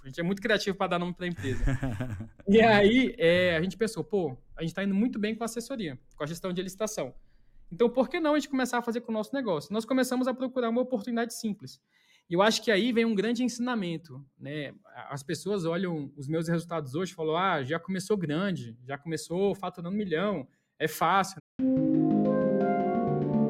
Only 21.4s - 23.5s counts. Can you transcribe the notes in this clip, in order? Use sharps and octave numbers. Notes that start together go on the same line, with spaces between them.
C4
D#3
F4
G#3
C5
G3
F5
F#4
A#3
D3
D4
A3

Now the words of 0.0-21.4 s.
A gente é muito criativo para dar nome para a empresa. e aí é, a gente pensou, pô, a gente está indo muito bem com a assessoria, com a gestão de licitação. Então, por que não a gente começar a fazer com o nosso negócio? Nós começamos a procurar uma oportunidade simples. E eu acho que aí vem um grande ensinamento. Né? As pessoas olham os meus resultados hoje e falam, ah, já começou grande, já começou faturando um milhão, é fácil.